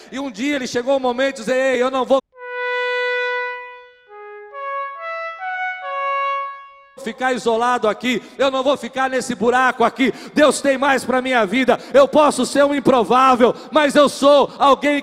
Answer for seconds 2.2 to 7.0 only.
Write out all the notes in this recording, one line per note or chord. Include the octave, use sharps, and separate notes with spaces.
B4
G#4
C#5
E5
F#5
C#5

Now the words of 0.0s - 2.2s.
E um dia ele chegou um momento de dizer: Ei, eu não vou